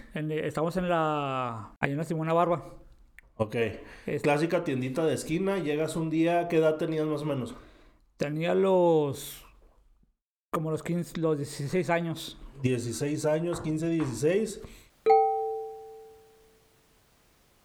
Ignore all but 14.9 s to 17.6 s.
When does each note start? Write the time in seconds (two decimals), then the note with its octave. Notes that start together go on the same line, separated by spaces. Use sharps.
15.06 A4 G5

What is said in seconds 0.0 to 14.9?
en el- estamos en la, ahí en la Simona Barba. Ok. Es- Clásica tiendita de esquina, llegas un día, ¿qué edad tenías más o menos? Tenía los, como los 15, los 16 años. 16 años, 15, 16.